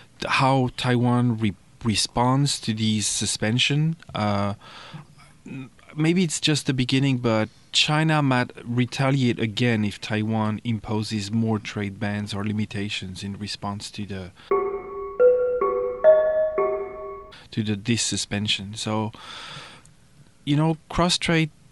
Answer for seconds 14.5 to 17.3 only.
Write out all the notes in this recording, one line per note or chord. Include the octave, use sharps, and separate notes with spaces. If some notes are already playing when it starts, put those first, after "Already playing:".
G4
B4
G4
D#5
G4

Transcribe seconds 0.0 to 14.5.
how Taiwan re- responds to these suspension. Uh, maybe it's just the beginning, but China might retaliate again if Taiwan imposes more trade bans or limitations in response to the